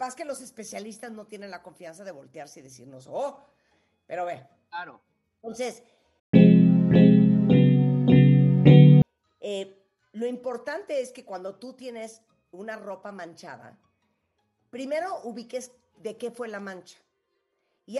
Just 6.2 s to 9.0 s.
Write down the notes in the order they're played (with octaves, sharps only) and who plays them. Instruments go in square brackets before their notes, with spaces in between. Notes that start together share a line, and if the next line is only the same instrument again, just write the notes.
[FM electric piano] C3 F3 G#3 C4
C3 F3 G#3 C4
C#3 F#3 B3
C#3 F#3 B3
D3 F#3 B3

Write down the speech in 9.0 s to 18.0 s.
eh, lo importante es que cuando tú tienes una ropa manchada, primero ubiques de qué fue la mancha. Y